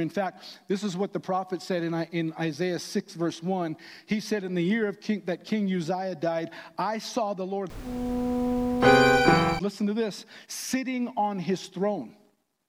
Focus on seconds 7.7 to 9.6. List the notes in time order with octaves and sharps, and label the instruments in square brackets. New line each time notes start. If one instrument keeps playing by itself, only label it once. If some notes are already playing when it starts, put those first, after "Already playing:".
[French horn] B3
[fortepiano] C3 G#4 C5 [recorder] B4 [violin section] G5 D7
[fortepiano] F#2 C#3 E3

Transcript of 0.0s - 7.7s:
In fact, this is what the prophet said in, in Isaiah 6, verse 1. He said, In the year of King, that King Uzziah died, I saw the Lord,